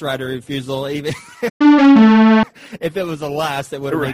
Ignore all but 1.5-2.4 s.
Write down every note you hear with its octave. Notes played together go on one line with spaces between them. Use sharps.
D4
C#4
A3